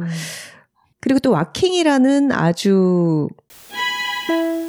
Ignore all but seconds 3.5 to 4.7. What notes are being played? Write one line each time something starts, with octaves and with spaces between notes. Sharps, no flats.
G#5 B5
E4 E5